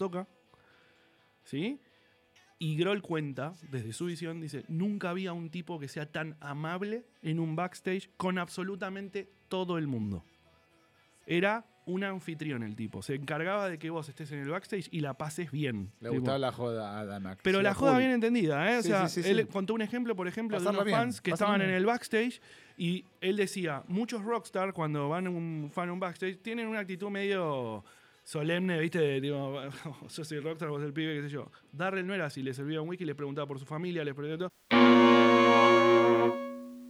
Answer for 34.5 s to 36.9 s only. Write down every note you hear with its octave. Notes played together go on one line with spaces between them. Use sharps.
A#2 B3 F4 C#5